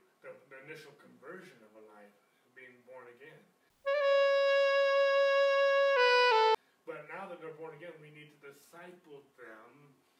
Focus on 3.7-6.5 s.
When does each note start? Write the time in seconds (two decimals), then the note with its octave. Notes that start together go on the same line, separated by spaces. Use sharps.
3.86 C#5
3.94 D5
4.01 C#5
5.97 B4
6.32 A4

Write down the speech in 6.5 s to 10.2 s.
But now that they're born again, we need to disciple them,